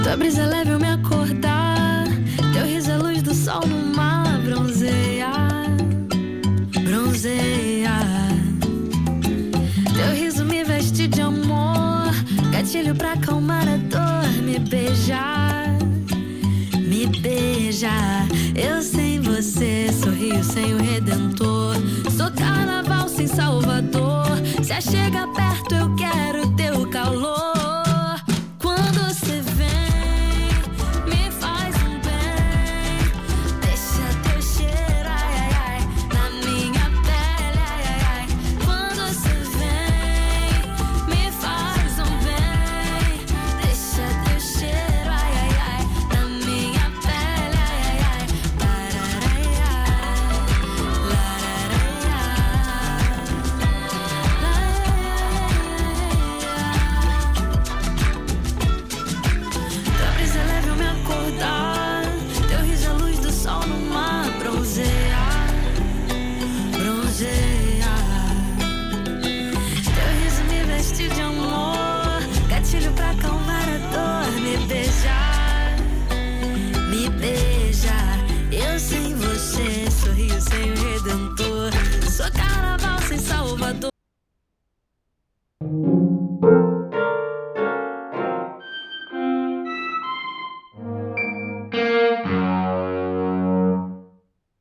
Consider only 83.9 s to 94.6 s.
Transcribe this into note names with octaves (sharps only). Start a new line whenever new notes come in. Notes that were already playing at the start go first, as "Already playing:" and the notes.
D#3
F3 F#3 C#4
F3 C4 A4 A#4 C5
D3 A#4 C#5 D5
A#3 C#4 F#4 A4
D#3 F3 F#3 C4
G6
C4 F4
E6 B6
C6
G#2 A#3
D7
A#3
F#2